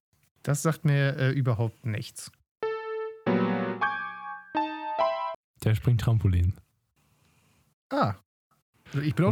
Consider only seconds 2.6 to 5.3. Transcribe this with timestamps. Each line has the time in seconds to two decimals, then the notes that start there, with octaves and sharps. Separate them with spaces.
2.63 A4
3.26 A#2 F#3 G3 B3
3.81 G#5 C#6 D6 G6 G#6
4.55 D#4 A5
4.99 E5 G5 B5 C6